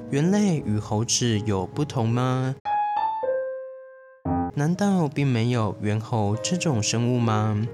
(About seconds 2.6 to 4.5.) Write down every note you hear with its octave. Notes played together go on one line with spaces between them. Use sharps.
G#5
A5
C5
F2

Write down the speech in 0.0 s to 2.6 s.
猿类与猴子有不同吗？